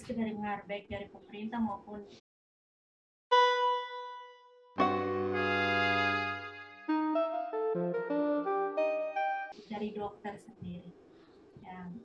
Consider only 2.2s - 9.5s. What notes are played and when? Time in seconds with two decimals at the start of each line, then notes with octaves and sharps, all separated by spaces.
3.32 B4
4.78 G2 C4 F#4 F#5
5.33 G#4 F5
6.89 D#4
7.15 E5
7.33 F5
7.53 A4
7.75 F3
7.94 A#4
8.10 D4
8.46 G4
8.77 D#5
9.16 G5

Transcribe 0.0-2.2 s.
kita dengar baik dari pemerintah maupun